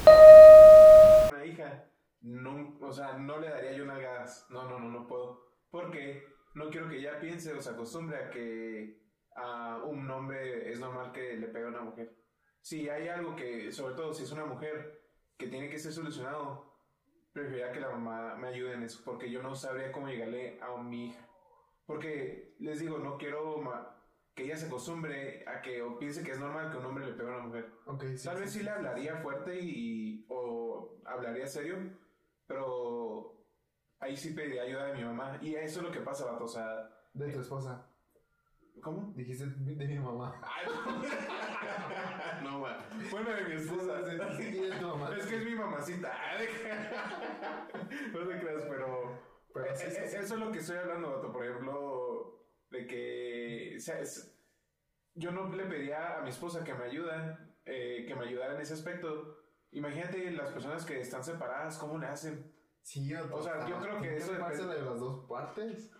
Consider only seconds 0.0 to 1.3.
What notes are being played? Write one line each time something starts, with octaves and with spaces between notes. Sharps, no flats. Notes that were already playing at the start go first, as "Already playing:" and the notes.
D#5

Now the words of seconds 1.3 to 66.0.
una hija, no, o sea, no le daría yo nalgadas. No, no, no, no puedo. Porque no quiero que ella piense o se acostumbre a que a un hombre es normal que le pegue a una mujer. Si hay algo que, sobre todo si es una mujer, que tiene que ser solucionado, preferiría que la mamá me ayude en eso, porque yo no sabría cómo llegarle a mi hija. Porque les digo, no quiero que ella se acostumbre a que o piense que es normal que un hombre le pegue a una mujer. Ok, sí, Tal vez sí le hablaría fuerte y o hablaría serio, pero ahí sí pediría ayuda de mi mamá. Y eso es lo que pasa, vato. O sea, De tu esposa. ¿cómo? Dijiste de mi mamá. Ay, no, no ma. Bueno, de mi esposa. Es que es mi mamacita. No te creas, pero. Eso es lo que estoy hablando, vato. Por ejemplo, de que. o sea, yo no le pedía a mi esposa que me ayuda, eh, que me ayudara en ese aspecto. Imagínate las personas que están separadas, ¿cómo le hacen? Sí, O sea, yo creo que eso de las dos partes.